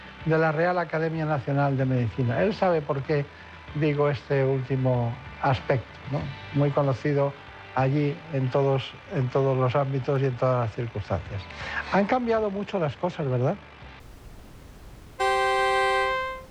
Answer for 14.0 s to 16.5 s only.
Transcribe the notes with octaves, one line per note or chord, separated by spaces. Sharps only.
G4 C5